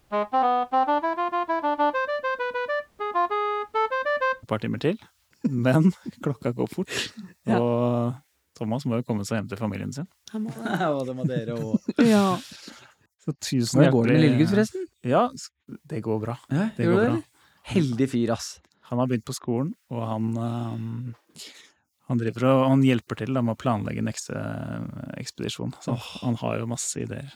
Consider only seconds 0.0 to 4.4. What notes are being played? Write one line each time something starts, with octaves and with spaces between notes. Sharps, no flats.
G#3
C4
B3
C4
D4
E4
F4
F4
E4
D4
D4
C5
D5
C5
B4
B4
D5
G#4
F4
G#4
A4
C5
D5
C5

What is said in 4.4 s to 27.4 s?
et par timer til, men klokka går fort. Ja. Og Thomas må jo komme seg hjem til familien sin. Han må det. Ja, det må dere òg. Ja. Så tusen hjertelig. går det med lillegutt, forresten? Ja, det går bra. Ja, Det går det, bra. Heldig fyr, ass. Han har begynt på skolen, og han, um, han driver og han hjelper til da, med å planlegge neste eh, ekspedisjon. Så han har jo masse ideer.